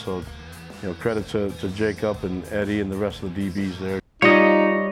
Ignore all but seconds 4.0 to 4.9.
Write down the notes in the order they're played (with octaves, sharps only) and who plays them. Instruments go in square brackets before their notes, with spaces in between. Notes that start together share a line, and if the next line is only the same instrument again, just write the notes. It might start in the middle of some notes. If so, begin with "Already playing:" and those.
[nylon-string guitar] G3 [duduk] D#4 [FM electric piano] F4 [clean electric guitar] C#5 D#5